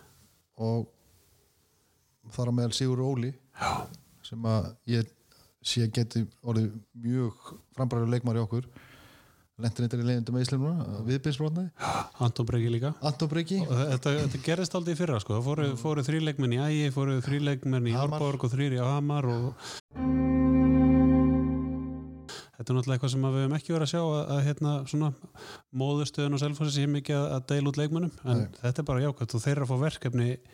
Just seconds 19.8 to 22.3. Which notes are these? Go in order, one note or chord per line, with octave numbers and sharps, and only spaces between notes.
D#2 C4